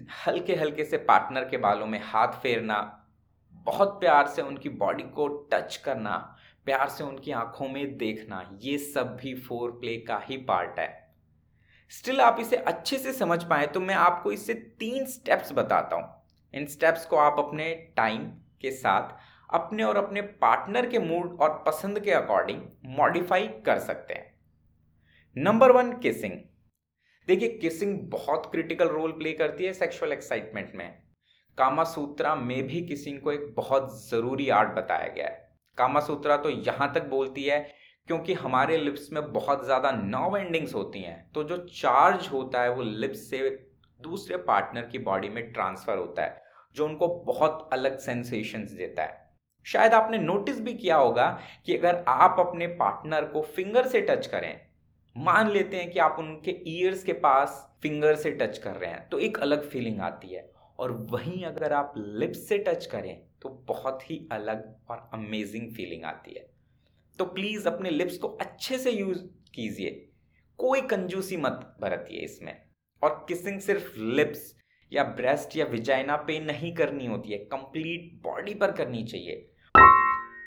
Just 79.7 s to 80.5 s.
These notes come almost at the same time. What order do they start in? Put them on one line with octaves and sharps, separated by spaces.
E6 A#6 C6 C#6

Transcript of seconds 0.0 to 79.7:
हल्के हल्के से पार्टनर के बालों में हाथ फेरना, बहुत प्यार से उनकी बॉडी को टच करना, प्यार से उनकी आँखों में देखना, ये सब भी फोर प्ले का ही पार्ट है। स्टिल आप इसे अच्छे से समझ पाए तो मैं आपको इससे तीन स्टेप्स बताता हूँ। इन स्टेप्स को आप अपने टाइम के साथ अपने और अपने पार्टनर के मूड और पसंद के अकॉर्डिंग मॉडिफाई कर सकते हैं। नंबर वन किसिंग देखिए किसिंग बहुत क्रिटिकल रोल प्ले करती है सेक्सुअल एक्साइटमेंट में। कामा सूत्रा में भी किसिंग को एक बहुत ज़रूरी आर्ट बताया गया है। कामा सूत्रा तो यहाँ तक बोलती है, क्योंकि हमारे लिप्स में बहुत ज़्यादा नर्व एंडिंग्स होती हैं तो जो चार्ज होता है वो लिप्स से दूसरे पार्टनर की बॉडी में ट्रांसफ़र होता है, जो उनको बहुत अलग सेंसेशंस देता है। शायद आपने नोटिस भी किया होगा कि अगर आप अपने पार्टनर को फिंगर से टच करें मान लेते हैं कि आप उनके ईयर्स के पास फिंगर से टच कर रहे हैं तो एक अलग फीलिंग आती है। और वहीं अगर आप लिप्स से टच करें तो बहुत ही अलग और अमेजिंग फीलिंग आती है। तो प्लीज़ अपने लिप्स को अच्छे से यूज़ कीजिए। कोई कंजूसी मत बरतिए इसमें। और किसिंग सिर्फ़ लिप्स या ब्रेस्ट या विजाइना पे नहीं करनी होती है। कंप्लीट बॉडी पर करनी चाहिए।